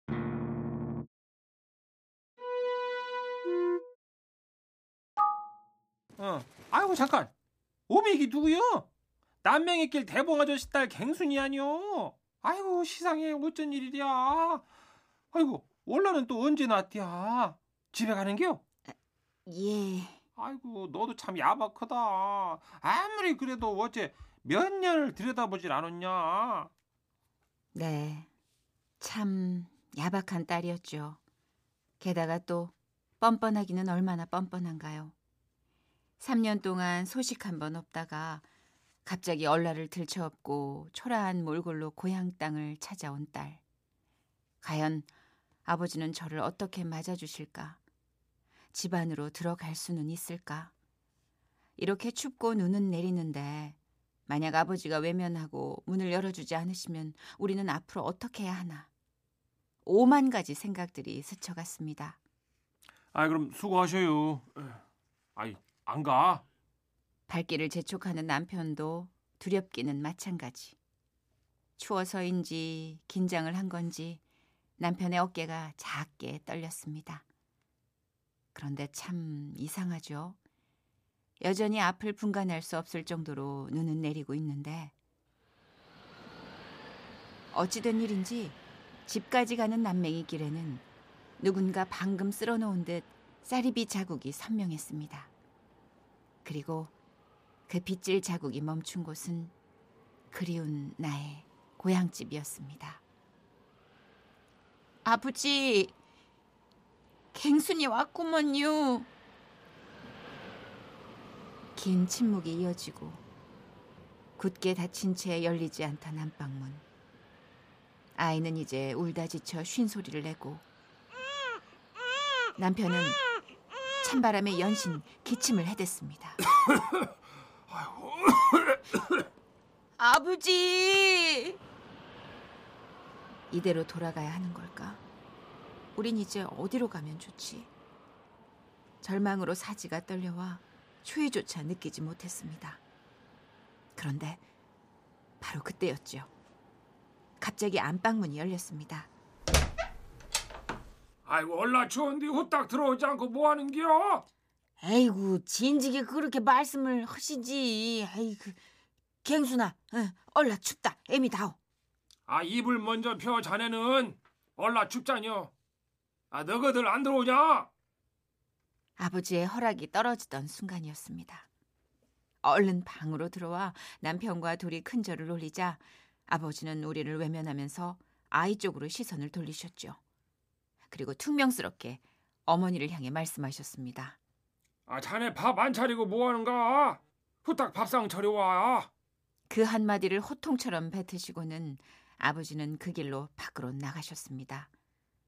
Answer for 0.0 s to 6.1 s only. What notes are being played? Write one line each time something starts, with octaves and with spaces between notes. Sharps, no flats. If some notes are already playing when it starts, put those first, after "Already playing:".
D2 A#2
B4
F4
G#5 D6 D#6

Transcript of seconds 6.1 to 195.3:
어. 아이고 잠깐. 오백이 누구요? 남맹이 길 대봉 아저씨 딸 갱순이 아니요. 아이고 시상에 어쩐 일이랴. 아이고 원래는 또 언제 났디야. 집에 가는겨? 예, 아이고 너도 참 야박하다. 아무리 그래도 어째 몇 년을 들여다보질 않았냐. 네. 참 야박한 딸이었죠. 게다가 또 뻔뻔하기는 얼마나 뻔뻔한가요. 3년 동안 소식 한 번 없다가 갑자기 얼라를 들쳐업고 초라한 몰골로 고향 땅을 찾아온 딸. 과연 아버지는 저를 어떻게 맞아주실까? 집 안으로 들어갈 수는 있을까? 이렇게 춥고 눈은 내리는데 만약 아버지가 외면하고 문을 열어주지 않으시면 우리는 앞으로 어떻게 해야 하나? 오만 가지 생각들이 스쳐갔습니다. 아이 그럼 수고하셔요. 아이 안 가. 발길을 재촉하는 남편도 두렵기는 마찬가지. 추워서인지 긴장을 한 건지 남편의 어깨가 작게 떨렸습니다. 그런데 참 이상하죠. 여전히 앞을 분간할 수 없을 정도로 눈은 내리고 있는데 어찌된 일인지 집까지 가는 남맹이 길에는 누군가 방금 쓸어놓은 듯 쌀이비 자국이 선명했습니다. 그리고 그 빗질 자국이 멈춘 곳은 그리운 나의 고향집이었습니다. 아버지, 갱순이 왔구먼요. 긴 침묵이 이어지고 굳게 닫힌 채 열리지 않던 안방문. 아이는 이제 울다 지쳐 쉰 소리를 내고 남편은 찬바람에 연신 기침을 해댔습니다. 아버지! 이대로 돌아가야 하는 걸까? 우린 이제 어디로 가면 좋지? 절망으로 사지가 떨려와 추위조차 느끼지 못했습니다. 그런데 바로 그때였죠. 갑자기 안방문이 열렸습니다. 아이고 얼라 추운데 후딱 들어오지 않고 뭐 하는겨? 에이구 진지게 그렇게 말씀을 하시지. 에이구 갱순아, 어, 얼라 춥다. 애미 다오. 아 입을 먼저 펴 자네는 얼라 춥자뇨. 아, 너희들 안 들어오냐? 아버지의 허락이 떨어지던 순간이었습니다. 얼른 방으로 들어와 남편과 둘이 큰 절을 올리자 아버지는 우리를 외면하면서 아이 쪽으로 시선을 돌리셨죠. 그리고 퉁명스럽게 어머니를 향해 말씀하셨습니다. 아, 자네 밥 안 차리고 뭐 하는가? 후딱 밥상 차려와. 그 한마디를 호통처럼 뱉으시고는 아버지는 그 길로 밖으로 나가셨습니다.